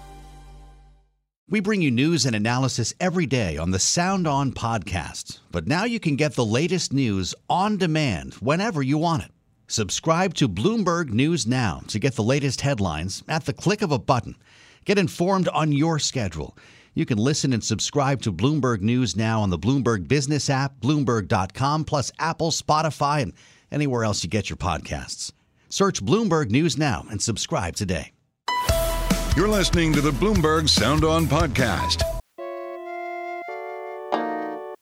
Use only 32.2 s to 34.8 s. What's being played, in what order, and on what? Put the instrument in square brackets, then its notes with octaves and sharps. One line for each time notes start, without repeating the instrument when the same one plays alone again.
[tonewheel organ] F4 E5 [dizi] C#5
[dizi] F5
[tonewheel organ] F#4 A4 D5
[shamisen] F3 A#3 [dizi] D#4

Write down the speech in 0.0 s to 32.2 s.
We bring you news and analysis every day on the Sound On podcast. But now you can get the latest news on demand whenever you want it. Subscribe to Bloomberg News Now to get the latest headlines at the click of a button. Get informed on your schedule. You can listen and subscribe to Bloomberg News Now on the Bloomberg Business app, Bloomberg.com, plus Apple, Spotify, and anywhere else you get your podcasts. Search Bloomberg News Now and subscribe today. You're listening to the Bloomberg Sound On Podcast.